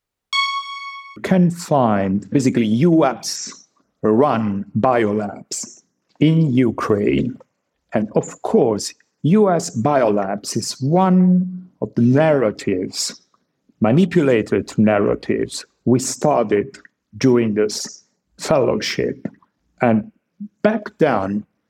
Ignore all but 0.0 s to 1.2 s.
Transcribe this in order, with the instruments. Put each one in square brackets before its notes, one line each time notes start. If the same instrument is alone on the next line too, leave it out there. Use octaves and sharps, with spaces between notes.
[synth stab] C#6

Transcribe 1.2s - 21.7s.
can find basically US run biolabs in Ukraine. And of course, US biolabs is one of the narratives, manipulated narratives we studied during this fellowship. And back then,